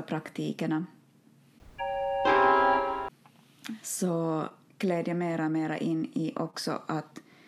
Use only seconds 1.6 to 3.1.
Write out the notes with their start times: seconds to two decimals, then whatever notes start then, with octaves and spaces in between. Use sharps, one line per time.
1.79 C#5 G5 A#5
2.25 C4 C#4 E4 G4 G#4 C5